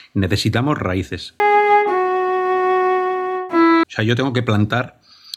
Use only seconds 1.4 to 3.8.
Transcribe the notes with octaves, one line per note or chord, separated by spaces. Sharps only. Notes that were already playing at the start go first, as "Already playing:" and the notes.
Already playing: G#4
F#4
E4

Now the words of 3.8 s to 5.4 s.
O sea, yo tengo que plantar